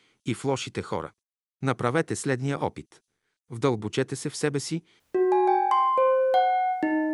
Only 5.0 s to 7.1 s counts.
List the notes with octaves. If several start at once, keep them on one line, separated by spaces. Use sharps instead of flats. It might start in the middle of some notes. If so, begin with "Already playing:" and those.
F#4
G#5
G5
C6
C5
F#5
D#4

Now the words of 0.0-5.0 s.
и в лошите хора. Направете следния опит. Вдълбочете се в себе си